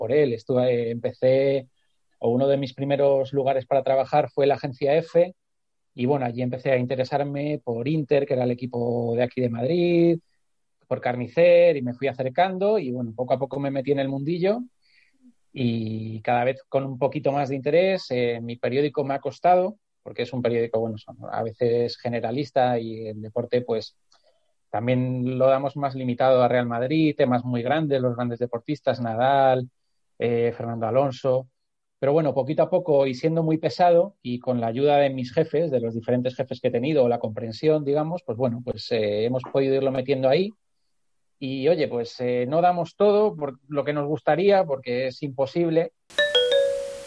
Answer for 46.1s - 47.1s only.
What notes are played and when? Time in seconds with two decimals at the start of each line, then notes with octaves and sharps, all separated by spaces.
46.18 D5
46.35 B4
46.52 C#5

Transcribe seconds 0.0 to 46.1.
por él. Estuve, empecé, o uno de mis primeros lugares para trabajar fue la agencia F, y bueno, allí empecé a interesarme por Inter, que era el equipo de aquí de Madrid, por Carnicer, y me fui acercando y bueno, poco a poco me metí en el mundillo y cada vez con un poquito más de interés. Eh, mi periódico me ha costado, porque es un periódico, bueno, son a veces generalista y el deporte pues también lo damos más limitado a Real Madrid, temas muy grandes, los grandes deportistas, Nadal, eh, Fernando Alonso. Pero bueno, poquito a poco y siendo muy pesado y con la ayuda de mis jefes, de los diferentes jefes que he tenido, o la comprensión, digamos, pues bueno, pues eh, hemos podido irlo metiendo ahí. Y oye, pues eh, no damos todo por lo que nos gustaría, porque es imposible,